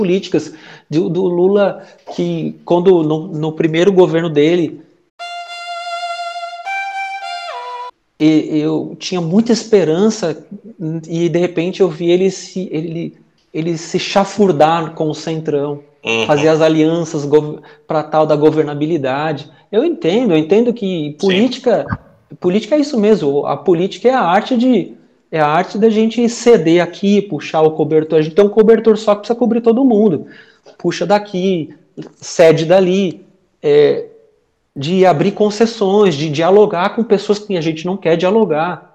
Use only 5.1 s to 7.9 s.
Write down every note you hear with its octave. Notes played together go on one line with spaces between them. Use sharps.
F5
F5
G5
G5
F5
B4